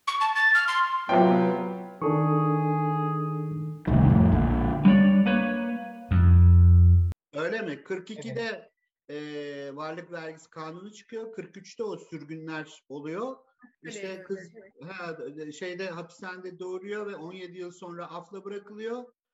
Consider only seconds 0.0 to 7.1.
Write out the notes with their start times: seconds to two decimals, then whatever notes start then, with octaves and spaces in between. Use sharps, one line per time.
0.07 C#6
0.21 A5
0.35 A6
0.55 F6
0.68 C6
1.09 A2 C3 F#3 B3 F4 G5
2.02 D#3 D4 G#4 A4 C#6
3.87 D#1 C2 A2 D#3
4.09 F2 A2
4.32 A#1 D3
4.85 G3 D4 C#5 D5
5.26 A#3 B4 C#5
6.11 F2